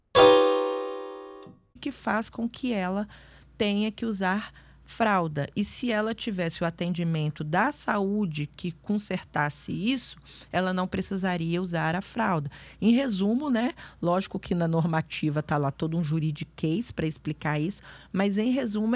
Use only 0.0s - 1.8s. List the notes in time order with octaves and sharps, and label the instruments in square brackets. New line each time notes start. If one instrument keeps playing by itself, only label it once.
[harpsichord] D#4 F4 G4 B4 C#5